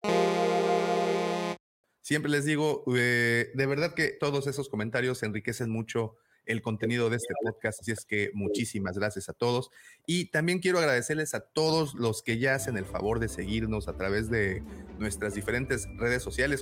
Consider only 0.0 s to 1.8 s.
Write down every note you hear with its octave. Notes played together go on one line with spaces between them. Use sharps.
F3 G#3 G4 A#4 F5